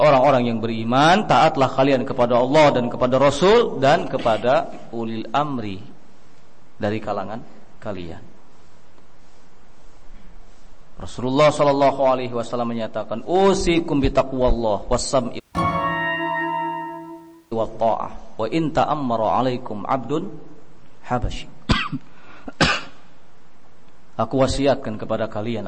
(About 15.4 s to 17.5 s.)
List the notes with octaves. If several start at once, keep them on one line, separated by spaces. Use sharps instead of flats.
E3 D4 E4 F4 C#5 A#5 C#6